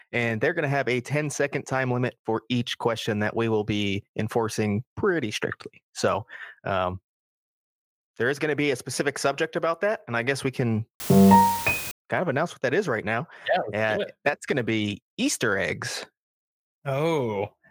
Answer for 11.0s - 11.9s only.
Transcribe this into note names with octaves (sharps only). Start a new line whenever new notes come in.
G2
A#5
D#7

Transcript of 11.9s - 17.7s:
kind of announce what that is right now. Yeah, let's do Uh, it. that's going to be Easter eggs. Oh,